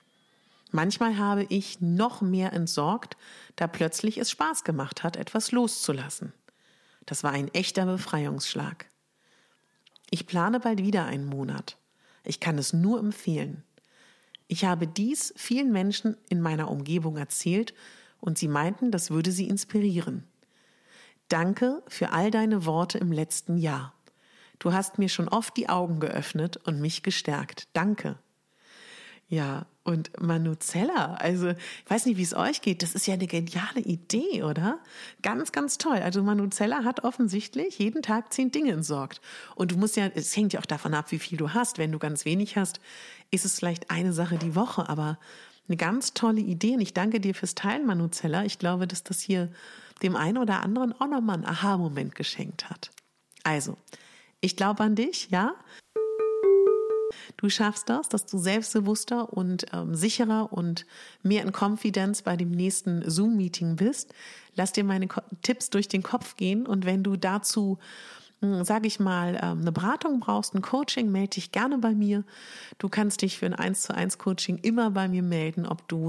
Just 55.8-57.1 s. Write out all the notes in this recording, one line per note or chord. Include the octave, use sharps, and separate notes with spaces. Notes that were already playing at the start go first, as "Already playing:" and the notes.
A4
A4
G4
A4
A4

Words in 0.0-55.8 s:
Manchmal habe ich noch mehr entsorgt, da plötzlich es Spaß gemacht hat, etwas loszulassen. Das war ein echter Befreiungsschlag. Ich plane bald wieder einen Monat. Ich kann es nur empfehlen. Ich habe dies vielen Menschen in meiner Umgebung erzählt und sie meinten, das würde sie inspirieren. Danke für all deine Worte im letzten Jahr. Du hast mir schon oft die Augen geöffnet und mich gestärkt. Danke. Ja, und Manuzella, also ich weiß nicht, wie es euch geht, das ist ja eine geniale Idee, oder? Ganz, ganz toll. Also Manuzella hat offensichtlich jeden Tag zehn Dinge entsorgt. Und du musst ja, es hängt ja auch davon ab, wie viel du hast. Wenn du ganz wenig hast, ist es vielleicht eine Sache die Woche, aber eine ganz tolle Idee. Und ich danke dir fürs Teilen, Manuzella. Ich glaube, dass das hier dem einen oder anderen auch nochmal einen Aha-Moment geschenkt hat. Also, ich glaube an dich, ja.